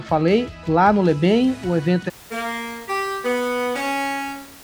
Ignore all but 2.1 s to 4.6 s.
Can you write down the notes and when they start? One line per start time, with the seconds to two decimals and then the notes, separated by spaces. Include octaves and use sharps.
2.31 A#3
2.88 G4
3.24 B3
3.75 C#4